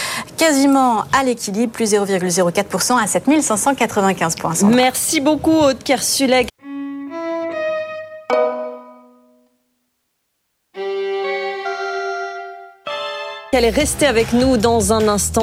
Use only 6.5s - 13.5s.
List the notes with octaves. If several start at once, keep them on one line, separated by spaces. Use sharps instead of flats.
C#4
E4
D#5
B3 D#5
G3 G4
C#5
F5
G#4 D5 E5 A5 C6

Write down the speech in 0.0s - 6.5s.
quasiment à l'équilibre, plus 0,04% à 7595 points. Merci beaucoup Aude Kersulek.